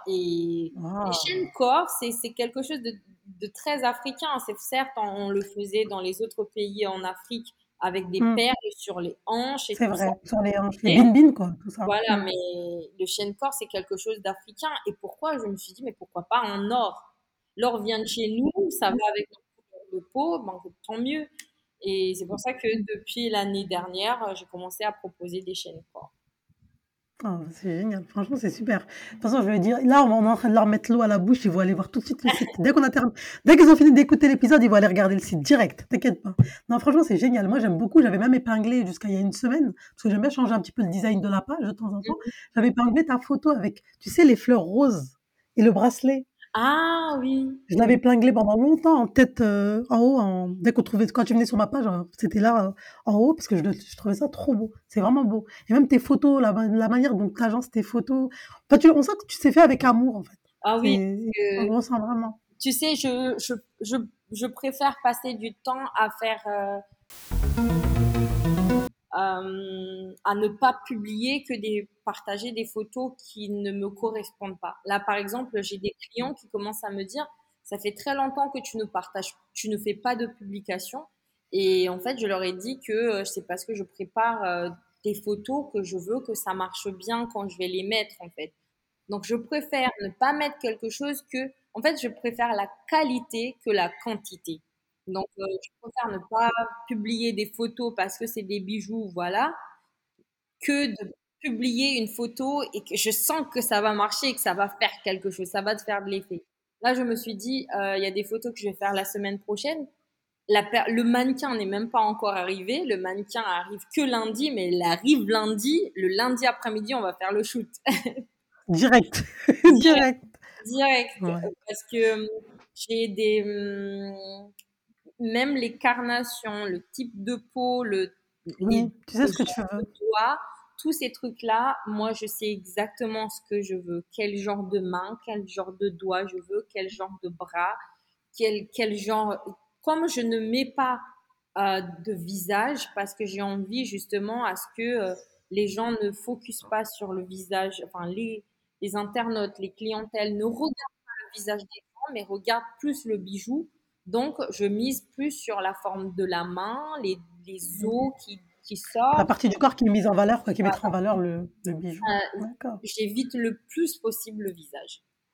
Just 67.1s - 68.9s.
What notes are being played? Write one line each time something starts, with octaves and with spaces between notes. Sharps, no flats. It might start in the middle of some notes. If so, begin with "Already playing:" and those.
F1
C#2
A#3
E3
B1
A#2
A#2
A1
E3
F#3
B3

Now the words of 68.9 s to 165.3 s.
euh, à ne pas publier que des partager des photos qui ne me correspondent pas. Là, par exemple, j'ai des clients qui commencent à me dire ça fait très longtemps que tu ne partages, tu ne fais pas de publication. Et en fait, je leur ai dit que euh, c'est parce que je prépare euh, des photos que je veux que ça marche bien quand je vais les mettre, en fait. Donc, je préfère ne pas mettre quelque chose que, en fait, je préfère la qualité que la quantité. Donc, euh, je préfère ne pas publier des photos parce que c'est des bijoux, voilà, que de publier une photo et que je sens que ça va marcher que ça va faire quelque chose, ça va te faire de l'effet. Là, je me suis dit, euh, il y a des photos que je vais faire la semaine prochaine. La le mannequin n'est même pas encore arrivé. Le mannequin arrive que lundi, mais il arrive lundi. Le lundi après-midi, on va faire le shoot. Direct. Direct. Direct. Parce que hum, j'ai des, hum, même les carnations, le type de peau, le, oui, tu sais ce que tu veux tous ces trucs-là, moi, je sais exactement ce que je veux. Quel genre de main, quel genre de doigt je veux, quel genre de bras, quel, quel genre. Comme je ne mets pas euh, de visage, parce que j'ai envie justement à ce que euh, les gens ne focusent pas sur le visage, enfin, les, les internautes, les clientèles ne regardent pas le visage des gens, mais regardent plus le bijou. Donc, je mise plus sur la forme de la main, les, les os qui sort. La partie du corps qui est mise en valeur, quoi, qui mettra en valeur le, bijou. Euh, j'évite le plus possible le visage.